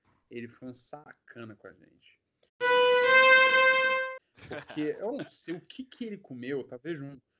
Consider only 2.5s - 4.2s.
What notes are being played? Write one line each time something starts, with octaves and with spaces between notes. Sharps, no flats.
B4
C5
C5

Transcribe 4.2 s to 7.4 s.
Porque eu não sei o que, que ele comeu, talvez um,